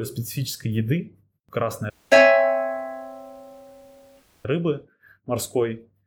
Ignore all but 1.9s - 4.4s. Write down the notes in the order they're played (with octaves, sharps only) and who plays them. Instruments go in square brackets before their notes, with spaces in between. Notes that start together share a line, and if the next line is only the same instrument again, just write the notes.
[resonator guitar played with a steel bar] C4 C#5 E5 G#5